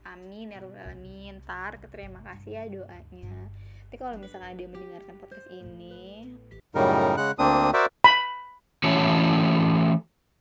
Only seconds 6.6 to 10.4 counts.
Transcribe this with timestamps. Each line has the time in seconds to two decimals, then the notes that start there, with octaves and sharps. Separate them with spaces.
6.75 F#2 A2 C#3 G3 D#4 A#4
7.17 C#3 G#3 F#5 F#6
7.39 D2 A#3 C4 D4 D#6
7.74 F#4 A#4 C5 D5 E5
8.04 B5
8.84 E3 A3 C#4 F#4 A4 C#5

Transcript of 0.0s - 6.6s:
Amin ya alamin. Tar terima kasih ya doanya. Tapi kalau misalkan ada yang mendengarkan podcast ini